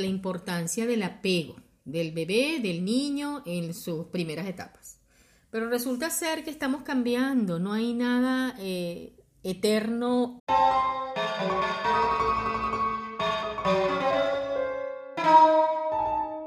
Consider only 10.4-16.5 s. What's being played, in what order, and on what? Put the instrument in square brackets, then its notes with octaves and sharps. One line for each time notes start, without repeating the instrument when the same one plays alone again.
[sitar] C4 [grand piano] A5
[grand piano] C6
[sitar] G#3
F#3
[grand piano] C#6
[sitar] G#3
[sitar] A3 [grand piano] C#6
[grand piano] D#6
C#6
D#6
C#6
D#6
C#6
D#6
C#6
D#6
C#6
[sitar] G#3 [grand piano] C#6
[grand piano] D#6
C#6
[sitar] F#3 [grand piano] D#6
[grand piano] C#6
[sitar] C#4 [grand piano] D#6
[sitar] C4
[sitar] C#4 [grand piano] E5
[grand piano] C#5
C5
[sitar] E4
D#4
[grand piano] A5
G#5
A5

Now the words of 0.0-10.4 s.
la importancia del apego del bebé, del niño en sus primeras etapas. Pero resulta ser que estamos cambiando, no hay nada eh, eterno